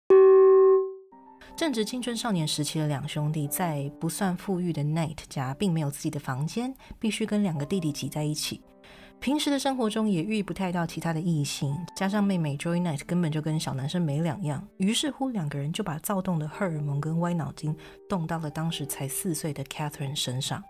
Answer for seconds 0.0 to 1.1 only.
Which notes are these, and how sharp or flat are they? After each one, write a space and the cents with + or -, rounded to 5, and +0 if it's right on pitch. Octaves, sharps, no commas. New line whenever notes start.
G4 -40